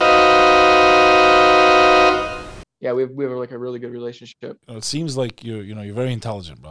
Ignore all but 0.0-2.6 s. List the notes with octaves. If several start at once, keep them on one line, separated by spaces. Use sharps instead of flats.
D#4 F#4 B4 C5 D#5 F5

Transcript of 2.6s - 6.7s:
yeah, we have, we have like a really good relationship. It seems like you're you know you're very intelligent, bro.